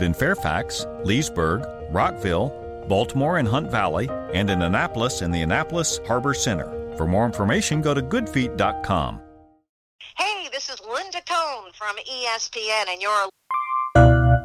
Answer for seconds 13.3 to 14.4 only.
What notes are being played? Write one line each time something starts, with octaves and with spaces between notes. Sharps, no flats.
C6 D6
C#2 B2 E4 D5 F5 F#6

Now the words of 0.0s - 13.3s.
in Fairfax, Leesburg, Rockville, Baltimore and Hunt Valley, and in Annapolis in the Annapolis Harbor Center. For more information, go to goodfeet.com. Hey, this is Linda Cohn from ESPN, and you're